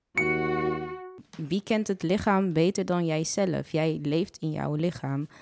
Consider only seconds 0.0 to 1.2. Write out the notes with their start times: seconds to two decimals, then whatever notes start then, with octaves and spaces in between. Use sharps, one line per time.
0.18 D#2 F#4 C#7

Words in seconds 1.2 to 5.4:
wie kent het lichaam beter dan jijzelf? Jij leeft in jouw lichaam.